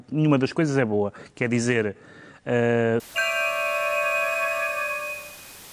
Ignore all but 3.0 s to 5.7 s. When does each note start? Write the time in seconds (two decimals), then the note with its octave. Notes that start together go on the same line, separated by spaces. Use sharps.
3.16 C#5 D5 E5 G6 D7 D#7 F7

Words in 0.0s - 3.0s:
nenhuma das coisas é boa, quer dizer, Uh,